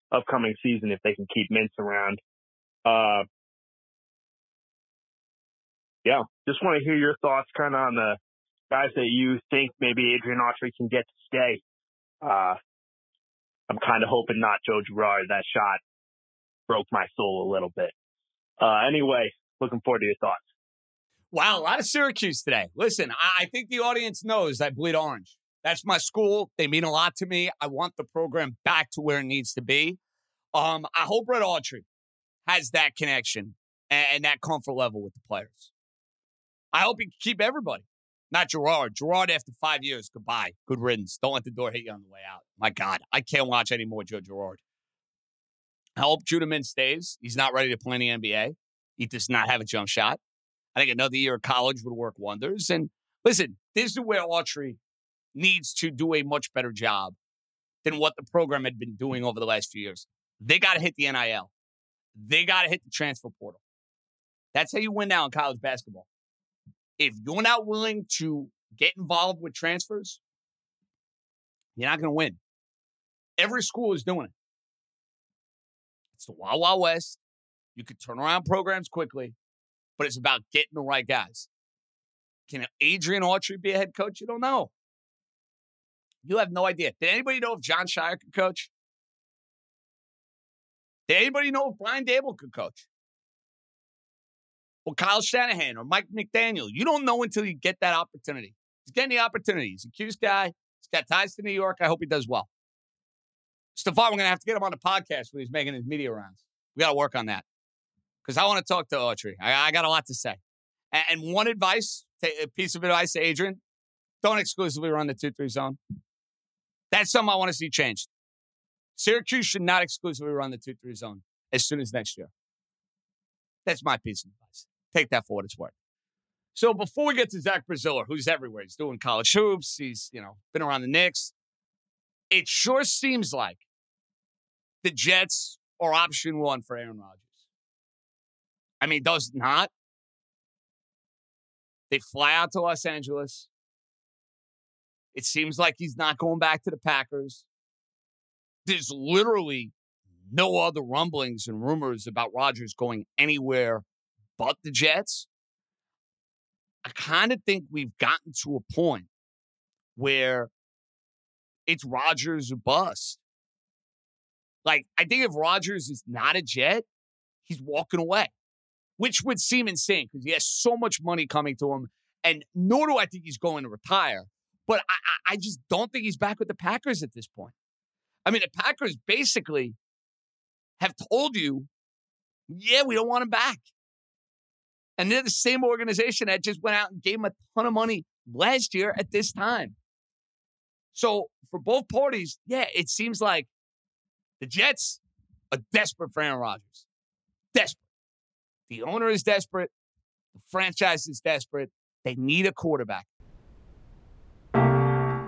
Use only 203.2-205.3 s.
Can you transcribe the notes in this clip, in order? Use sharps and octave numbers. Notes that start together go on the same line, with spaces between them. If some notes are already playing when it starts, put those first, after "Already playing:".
C2 A3 A#3 G4